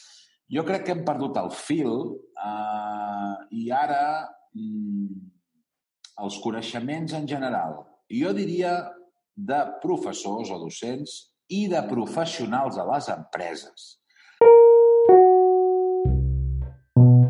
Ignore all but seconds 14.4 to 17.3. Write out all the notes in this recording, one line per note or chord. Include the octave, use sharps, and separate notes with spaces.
A#4
F#4
C2
B2